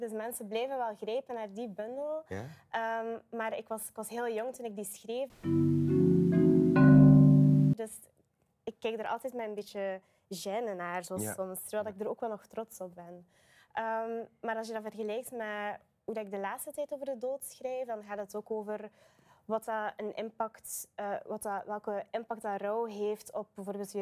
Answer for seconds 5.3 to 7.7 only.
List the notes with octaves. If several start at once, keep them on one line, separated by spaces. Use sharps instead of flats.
G2 D3 F#3 B3 E4
F3 A3 C#4 F#4
E3 A3 C4 D#4 F#4
D3 G3 C4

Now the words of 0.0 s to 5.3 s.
Dus mensen blijven wel grijpen naar die bundel. Ja? Ehm, maar ik was, ik was heel jong toen ik die schreef.